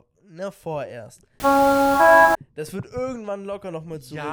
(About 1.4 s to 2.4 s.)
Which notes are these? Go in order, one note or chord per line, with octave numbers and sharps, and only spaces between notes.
C#4
E4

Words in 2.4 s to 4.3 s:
Das wird irgendwann locker nochmal zurückkommen.